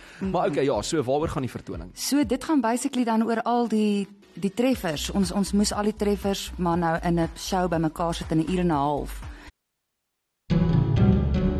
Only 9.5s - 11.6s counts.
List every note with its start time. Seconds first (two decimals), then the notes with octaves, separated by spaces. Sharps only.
10.50 D1 E3 F#3
10.69 A2 C#3
10.96 D2 B2 F3 G3
11.12 C#2
11.34 D#1 D2 F#3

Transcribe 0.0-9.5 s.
Maar okay, ja, so waaroor gaan die vertoning? So dit gaan basically dan oor al die die treffers. Ons ons moes al die treffers maar nou in 'n show bymekaar sit in 'n uur en 'n half.